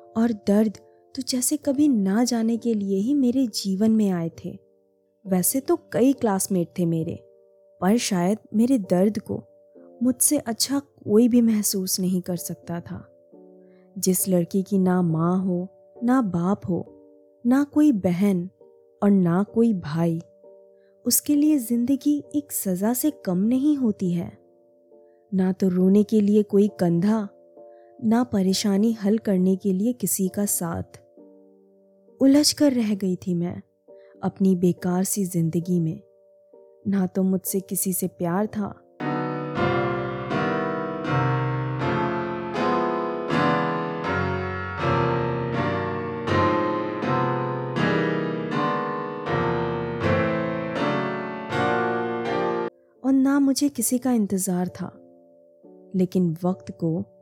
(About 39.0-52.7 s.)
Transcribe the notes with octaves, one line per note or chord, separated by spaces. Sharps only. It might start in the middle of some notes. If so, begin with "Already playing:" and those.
Already playing: D3 F#3 B3 D#4
C2 A#2 G3 C4 F4
D#3 G3 B3 E4
C2 C3 D#3
F2 C#3 F3 A3
F3 G#3 B3 E4 G#4
C#3 E3 G#3 B3 D4
F#2 C#3 F#3
E2 C3 F3 A#3 C#4
G2 D#3 F#3 A#3 D4
A2 F3 G#3 C4 D#4
C3 F3 G#3 B3
E3 G3 A#3 D#4 G#4
D#3 G#3 B3 D4
E2 C3 F3 A#3
A2 E3 A3 C4
C#3 F#3 A3 D4
A#2 F3 A#3 D4 F#4
F3 A#3 D4 G4